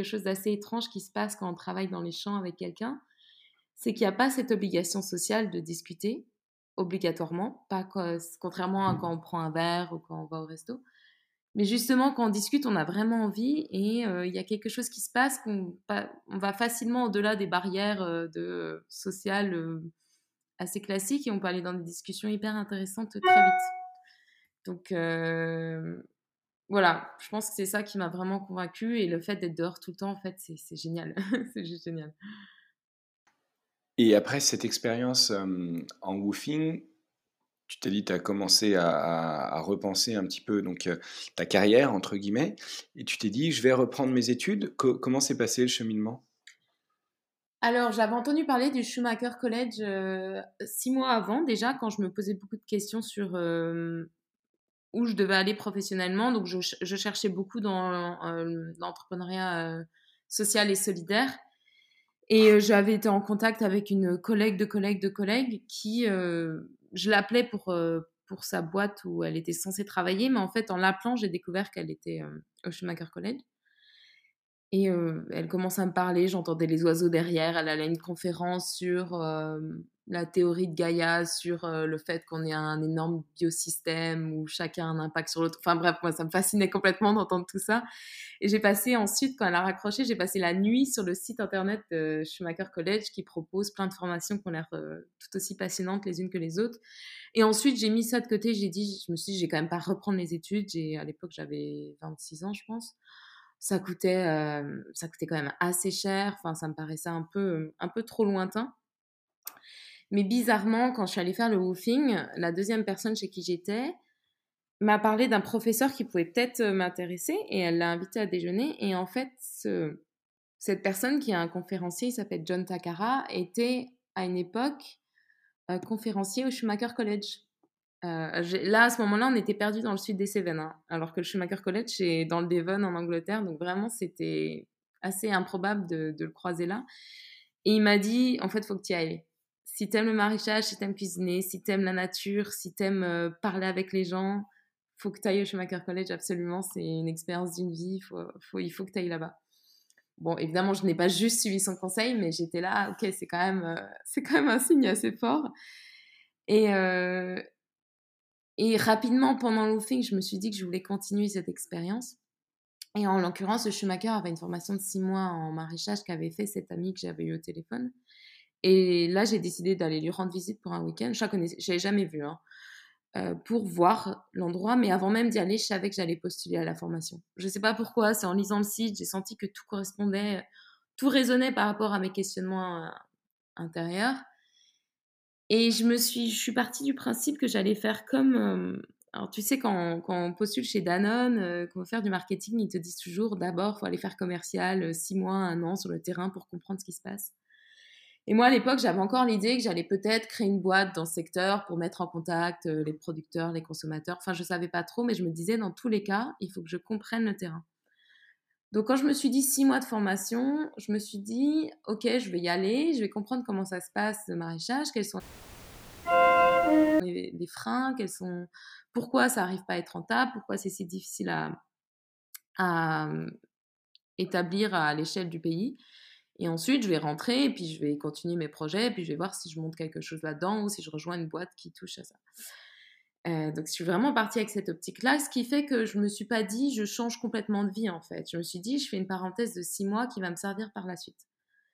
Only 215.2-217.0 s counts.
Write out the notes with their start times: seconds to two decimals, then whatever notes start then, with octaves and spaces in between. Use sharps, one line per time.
216.08 C5 F5
216.66 D#4